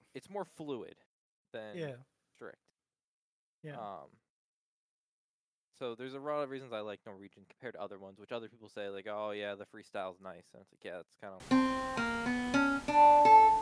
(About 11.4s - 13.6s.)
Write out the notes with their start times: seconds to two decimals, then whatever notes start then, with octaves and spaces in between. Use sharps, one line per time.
11.51 C4
11.97 A#3
12.26 B3
12.54 C#4
12.88 D4
13.25 A4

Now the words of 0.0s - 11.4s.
it's more fluid than Yeah. strict Yeah. um so there's a lot of reasons i like norwegian compared to other ones which other people say like oh yeah the freestyle's nice and it's like yeah it's kind of